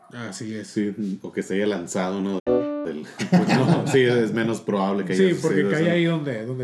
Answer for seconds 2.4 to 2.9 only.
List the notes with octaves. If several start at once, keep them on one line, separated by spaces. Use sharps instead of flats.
B2 D4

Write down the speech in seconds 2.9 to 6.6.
Del, pues no, sí, es menos probable que haya Sí, porque cae ahí donde, donde